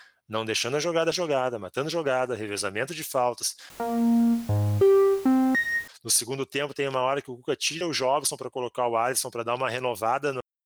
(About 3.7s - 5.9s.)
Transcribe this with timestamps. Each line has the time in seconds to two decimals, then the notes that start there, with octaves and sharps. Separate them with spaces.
3.80 A#3
4.49 G#2
4.81 G4
5.25 C4
5.55 A#6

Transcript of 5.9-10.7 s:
No segundo tempo tem uma hora que o Cuca tira o Jogson para colocar o Alisson para dar uma renovada, no,